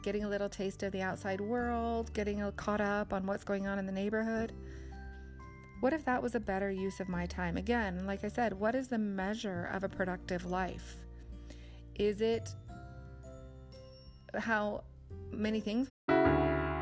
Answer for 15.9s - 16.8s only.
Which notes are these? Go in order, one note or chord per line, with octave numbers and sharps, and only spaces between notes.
C#3 E4 F#4
D2